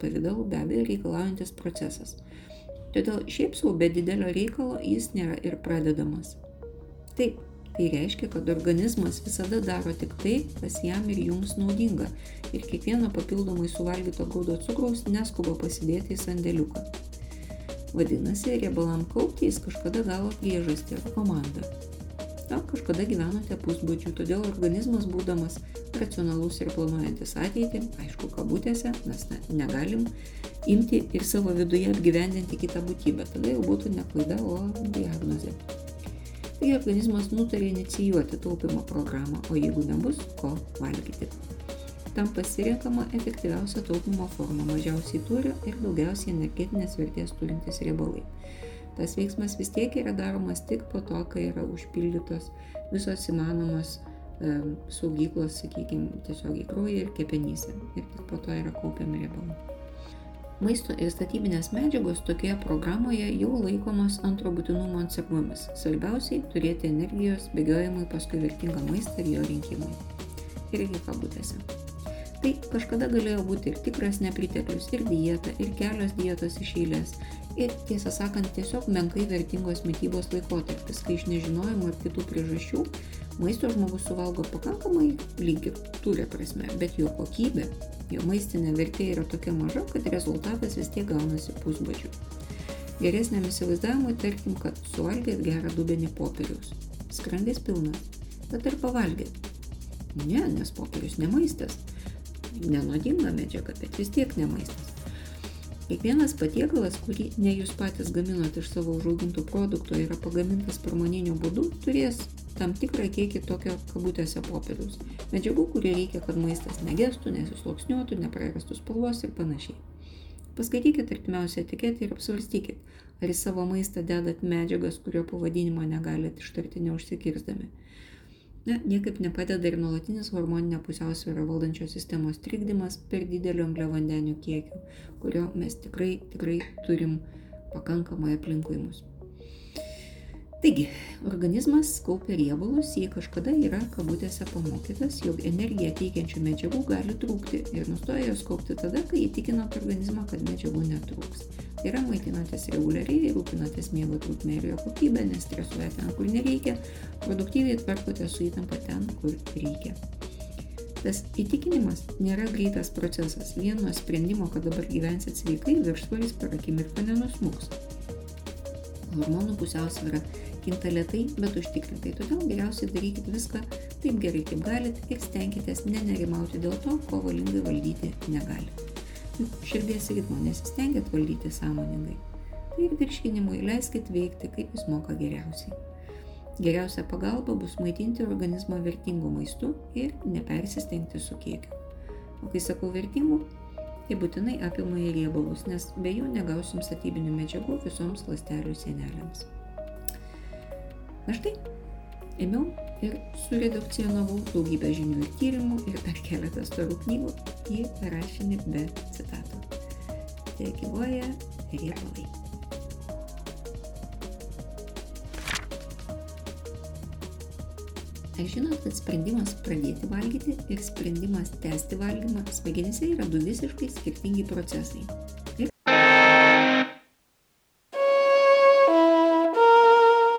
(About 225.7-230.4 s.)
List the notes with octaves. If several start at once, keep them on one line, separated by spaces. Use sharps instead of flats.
D#3 C4 D#4 A4
C#5
E4
A#4